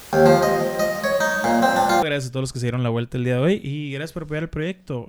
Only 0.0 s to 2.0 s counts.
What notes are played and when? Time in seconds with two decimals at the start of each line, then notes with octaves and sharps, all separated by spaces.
0.13 D#2
0.26 F3
0.43 D#5
0.79 D#5
1.04 C#5
1.20 D#4
1.44 A#2
1.62 C4
1.76 D4
1.89 F4